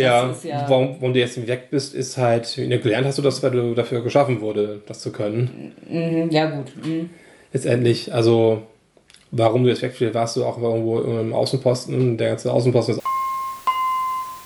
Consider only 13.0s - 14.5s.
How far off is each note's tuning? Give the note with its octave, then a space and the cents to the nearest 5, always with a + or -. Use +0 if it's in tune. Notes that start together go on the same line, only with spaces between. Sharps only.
C6 +30
C6 -20